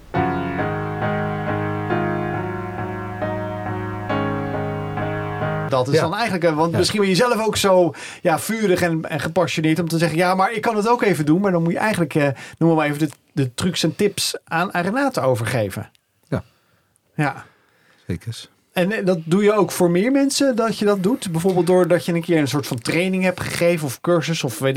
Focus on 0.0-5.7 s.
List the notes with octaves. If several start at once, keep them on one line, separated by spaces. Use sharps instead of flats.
F#2 C#3 F3 F#4
G#2 D#3 G#3
G#2 D#3 G#3
G#2 D#3 G#3
G#2 D#3 G#3 F4
G#2 F#3
G#2 F#3
G#2 F#3 D#4
G#2 F#3
G#2 D#3 G#3 C#4
G#2 D#3 G#3
G#2 D#3 G#3
G#2 D#3 G#3